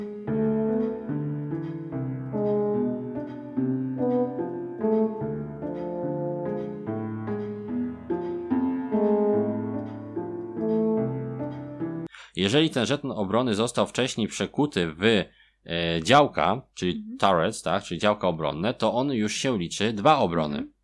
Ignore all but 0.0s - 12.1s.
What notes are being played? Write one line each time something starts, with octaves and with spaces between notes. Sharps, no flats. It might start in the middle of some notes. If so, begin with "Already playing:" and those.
Already playing: G#3
D2 A3
B3
D3
E3
C2
G#3 D4
B2
D4
C3
B3 D4
F3
G#3 A3
D2
F3 D4
D3
G#3
A2
G#3
E2
F3
F2
G#3 A3
A2
D4
F3
E3 A3
C2
D4
E3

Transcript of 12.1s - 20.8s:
Jeżeli ten żeton obrony został wcześniej przekuty w e, działka, czyli mhm. turrets, tak, czyli działka obronne, to on już się liczy dwa obrony, mhm.